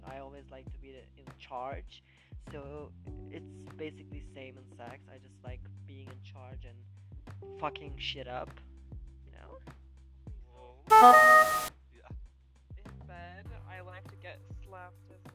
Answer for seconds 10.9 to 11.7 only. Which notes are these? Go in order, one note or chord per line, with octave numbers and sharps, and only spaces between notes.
A4
B3
D#5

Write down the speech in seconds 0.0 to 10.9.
I always like to be the, in charge. So it's basically same in sex. I just like being in charge and fucking shit up. You know?